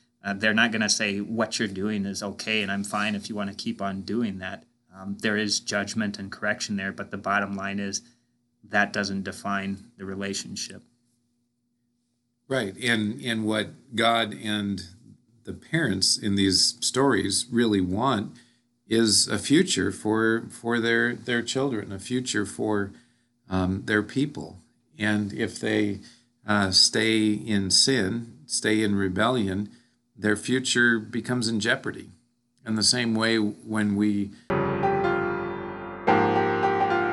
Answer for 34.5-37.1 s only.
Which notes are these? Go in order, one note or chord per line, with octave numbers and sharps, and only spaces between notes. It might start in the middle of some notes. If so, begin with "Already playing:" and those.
Already playing: G1 F2 C#3 G3
G4
F4
G#2 F3 A#3 G4
G4
G4
G4
F4